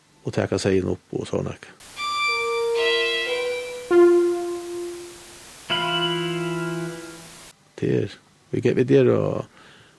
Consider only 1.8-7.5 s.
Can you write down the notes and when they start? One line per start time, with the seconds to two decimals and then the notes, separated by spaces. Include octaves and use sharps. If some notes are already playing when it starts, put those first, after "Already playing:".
1.96 D6
2.28 A#4
2.75 F4 E5
3.27 B4 G5
3.91 F4
5.70 E3 E4 F4 F5 B5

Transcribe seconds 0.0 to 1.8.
og teka seien opp og sånn,